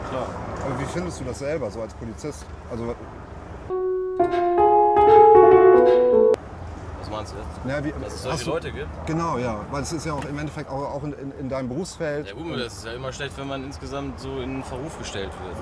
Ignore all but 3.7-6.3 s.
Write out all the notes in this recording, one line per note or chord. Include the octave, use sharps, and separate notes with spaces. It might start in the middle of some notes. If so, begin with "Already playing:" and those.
Already playing: F#4
F4
G#4
G#4
A4
G#4
F#4
F4
F#4
B3
A3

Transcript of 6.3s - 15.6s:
meinst du jetzt? Ja, wie, Dass es solche du- Leute gibt? Genau, ja. Weil es ist ja auch im Endeffekt auch, auch in, in, in deinem Berufsfeld. Ja gut, das ist ja immer schlecht, wenn man insgesamt so in Verruf gestellt wird.